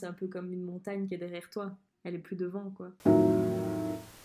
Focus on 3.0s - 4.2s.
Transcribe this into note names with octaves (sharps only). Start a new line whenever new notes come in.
F2 A2 D#3 F#3 E5